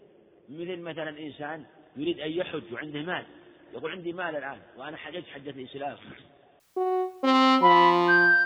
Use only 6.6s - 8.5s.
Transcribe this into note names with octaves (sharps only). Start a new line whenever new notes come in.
F#4
C4
F3 B5
G6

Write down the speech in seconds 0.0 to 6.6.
مثل مثلا إنسان يريد أن يحج وعنده مال. يقول عندي مال الآن وأنا حججت حجة الإسلام.